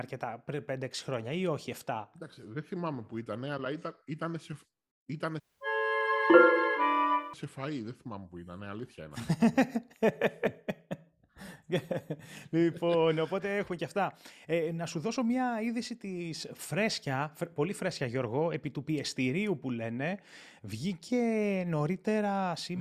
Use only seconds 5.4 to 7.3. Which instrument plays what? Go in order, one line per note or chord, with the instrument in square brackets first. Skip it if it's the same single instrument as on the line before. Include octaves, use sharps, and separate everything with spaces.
[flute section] A4 C#5 C6
[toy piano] E4 B4
[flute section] D4 D#5 B5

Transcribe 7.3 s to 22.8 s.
σε φαΐ, δεν θυμάμαι που ήταν, αλήθεια είναι. λοιπόν, οπότε έχουμε και αυτά. Ε, να σου δώσω μια είδηση της φρέσκια, πολύ φρέσκια Γιώργο, επί του πιεστηρίου που λένε. Βγήκε νωρίτερα